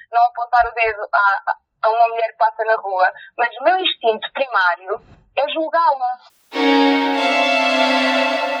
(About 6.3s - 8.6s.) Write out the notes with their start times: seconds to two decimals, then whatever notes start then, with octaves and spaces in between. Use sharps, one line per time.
6.51 C#4 D#4 F#4 A#4
7.15 C4 D4 C#5 E5 F5 A5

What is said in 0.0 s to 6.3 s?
não apontar o dedo a, a uma mulher que passa na rua, mas o meu instinto primário é julgá-la,